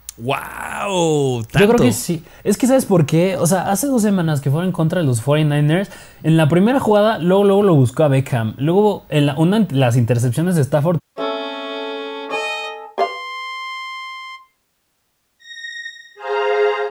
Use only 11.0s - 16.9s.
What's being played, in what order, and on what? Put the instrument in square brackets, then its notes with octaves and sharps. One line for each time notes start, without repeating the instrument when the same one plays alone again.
[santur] A3 C4 A4 [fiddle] C#4
[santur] A4 G#5 E6 [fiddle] D#5
[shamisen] G4 B4 F5 [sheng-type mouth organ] C6
[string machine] A#6
G#4 C5 F5 A#5